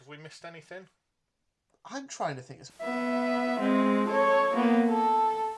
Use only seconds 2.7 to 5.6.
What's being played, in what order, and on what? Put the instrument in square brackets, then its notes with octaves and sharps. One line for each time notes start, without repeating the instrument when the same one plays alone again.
[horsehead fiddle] B3 E5
G#3 C4
A4 C#5
A#3 B3
A4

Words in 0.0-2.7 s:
Have we missed anything? I'm trying to think.